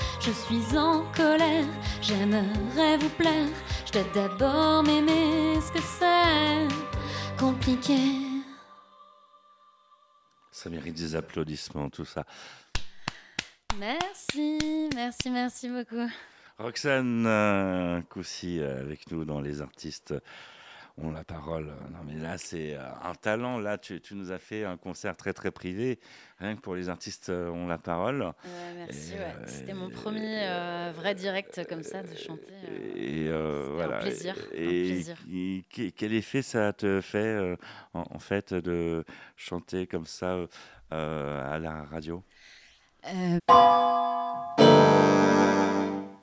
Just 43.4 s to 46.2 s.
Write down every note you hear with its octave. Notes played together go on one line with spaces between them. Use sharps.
B3 F5 G#5 C6 D6
G2 D3 F3 A3 A#3 D#4 B4